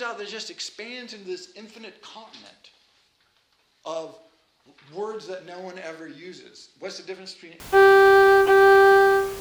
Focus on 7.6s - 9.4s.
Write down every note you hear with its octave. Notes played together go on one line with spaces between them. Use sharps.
G4
G4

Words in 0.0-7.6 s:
out that it just expands into this infinite continent of words that no one ever uses. What's the difference between